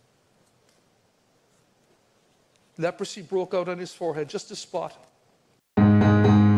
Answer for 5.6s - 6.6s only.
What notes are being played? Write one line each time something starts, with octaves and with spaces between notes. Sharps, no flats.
G#2 G#3
G#2 G#3
G#2 G#3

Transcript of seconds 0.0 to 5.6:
leprosy broke out on his forehead, just a spot.